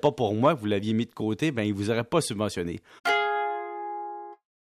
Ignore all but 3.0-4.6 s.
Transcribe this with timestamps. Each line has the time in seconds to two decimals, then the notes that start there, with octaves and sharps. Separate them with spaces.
3.05 F4 G4 G#4